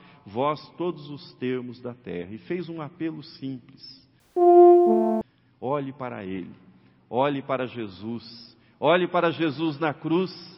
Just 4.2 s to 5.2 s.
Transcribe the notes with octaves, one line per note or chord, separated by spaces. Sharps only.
F4
A3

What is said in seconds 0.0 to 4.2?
vós todos os termos da terra. E fez um apelo simples: